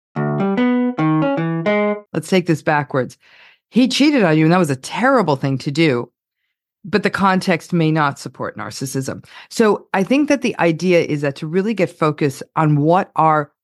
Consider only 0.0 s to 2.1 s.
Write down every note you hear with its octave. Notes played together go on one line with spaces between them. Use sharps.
D2
G3
B3
D#3
C#4
E3
G#3